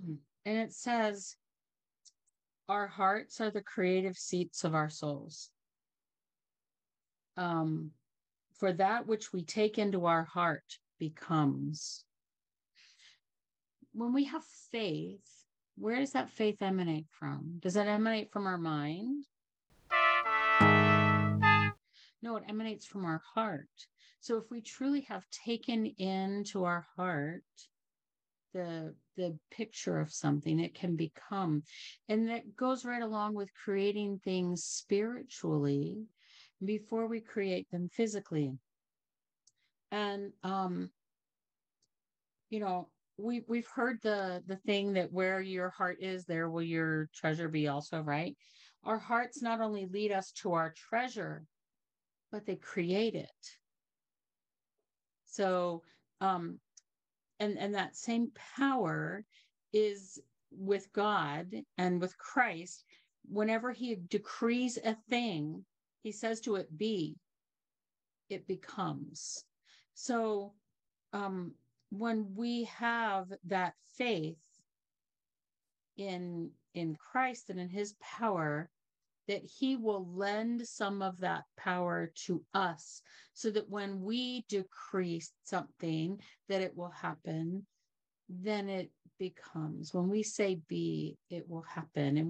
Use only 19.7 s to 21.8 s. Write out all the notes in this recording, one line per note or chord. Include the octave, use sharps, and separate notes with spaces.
F4 D5 E5
A3 D4 E5
G#2 D#3
G#4 A5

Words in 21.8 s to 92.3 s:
No, it emanates from our heart. So if we truly have taken into our heart the the picture of something, it can become. And that goes right along with creating things spiritually before we create them physically. And um, you know, we we've heard the the thing that where your heart is, there will your treasure be also, right? Our hearts not only lead us to our treasure, but they create it. So um and and that same power is with God and with Christ whenever he decrees a thing he says to it be it becomes so um when we have that faith in in Christ and in his power that he will lend some of that power to us so that when we decrease something that it will happen then it becomes when we say be it will happen and